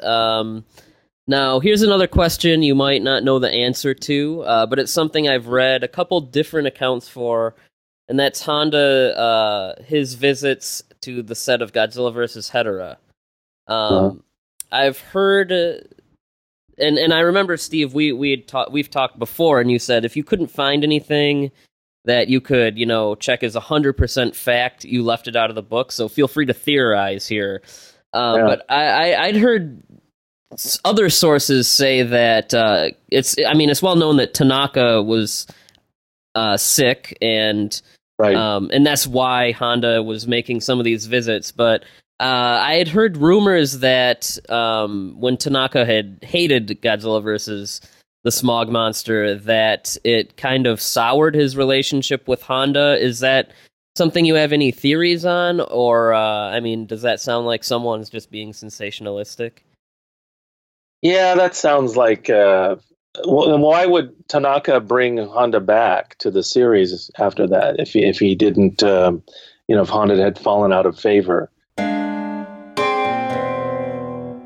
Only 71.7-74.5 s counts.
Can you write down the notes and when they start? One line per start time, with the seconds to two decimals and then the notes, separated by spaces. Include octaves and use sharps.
71.78 G#3 D4 F5
72.77 C4 G#4 D5
73.05 A#2
73.30 E2 B2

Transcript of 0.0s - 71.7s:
Um, now, here's another question you might not know the answer to, uh, but it's something I've read a couple different accounts for, and that's Honda uh, his visits to the set of Godzilla vs. Hedorah. Um, Uh-huh. I've heard, uh, and and I remember Steve, we we had ta- we've talked before, and you said if you couldn't find anything that you could, you know, check as hundred percent fact, you left it out of the book. So feel free to theorize here. Um, Yeah. But I, I I'd heard other sources say that uh, it's. I mean, it's well known that Tanaka was uh, sick and Right. um, and that's why Honda was making some of these visits. But uh, I had heard rumors that um, when Tanaka had hated Godzilla versus the Smog Monster, that it kind of soured his relationship with Honda. Is that something you have any theories on, or uh, I mean, does that sound like someone's just being sensationalistic? Yeah, that sounds like. Uh, well, then why would Tanaka bring Honda back to the series after that? If he if he didn't, um, you know, if Honda had fallen out of favor,